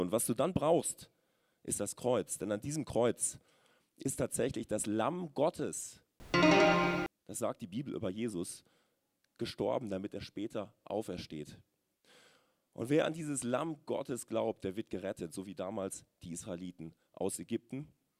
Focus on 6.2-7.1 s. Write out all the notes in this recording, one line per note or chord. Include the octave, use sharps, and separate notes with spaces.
F3
D#4
G3
F3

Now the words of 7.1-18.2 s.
das sagt die Bibel über Jesus, gestorben, damit er später aufersteht. Und wer an dieses Lamm Gottes glaubt, der wird gerettet, so wie damals die Israeliten aus Ägypten.